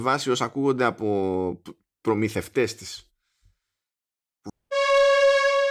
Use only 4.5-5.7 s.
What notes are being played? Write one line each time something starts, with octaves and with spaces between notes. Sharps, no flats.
C#5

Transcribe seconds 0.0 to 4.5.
βάση όσα ακούγονται από προμηθευτές της που